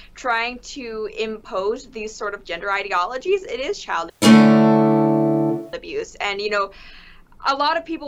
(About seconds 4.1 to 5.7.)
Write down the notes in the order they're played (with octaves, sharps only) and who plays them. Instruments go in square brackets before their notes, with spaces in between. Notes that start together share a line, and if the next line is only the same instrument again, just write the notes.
[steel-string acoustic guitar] D3 A3 C#4 D4 E4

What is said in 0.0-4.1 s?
trying to impose these sort of gender ideologies it is child